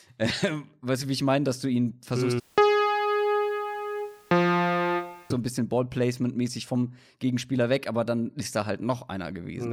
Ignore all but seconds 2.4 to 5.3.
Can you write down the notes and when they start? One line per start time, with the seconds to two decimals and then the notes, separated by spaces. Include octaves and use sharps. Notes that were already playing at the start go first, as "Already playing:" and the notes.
2.58 G#4
4.31 F3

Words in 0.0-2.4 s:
äh, weißt du, wie ich meine, dass du ihn versuchst, mhm.